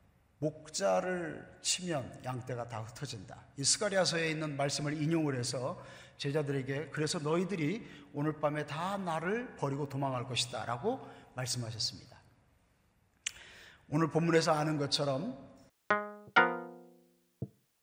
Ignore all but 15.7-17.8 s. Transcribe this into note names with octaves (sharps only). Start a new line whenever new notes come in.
G#3
F3 B3 A#4 F5 F#5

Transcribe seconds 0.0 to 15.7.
목자를 치면 양떼가 다 흩어진다. 이 스가리아서에 있는 말씀을 인용을 해서 제자들에게 그래서 너희들이 오늘 밤에 다 나를 버리고 도망할 것이다 라고 말씀하셨습니다. 오늘 본문에서 아는 것처럼